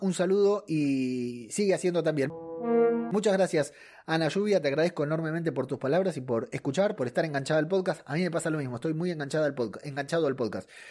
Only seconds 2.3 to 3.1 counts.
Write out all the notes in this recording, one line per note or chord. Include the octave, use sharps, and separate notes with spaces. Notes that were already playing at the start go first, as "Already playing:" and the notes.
Already playing: E3
A#3